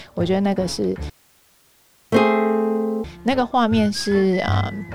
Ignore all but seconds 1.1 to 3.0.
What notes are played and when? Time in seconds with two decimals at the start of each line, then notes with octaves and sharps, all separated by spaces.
2.12 A3 C4 G#4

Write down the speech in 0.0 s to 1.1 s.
我觉得那个是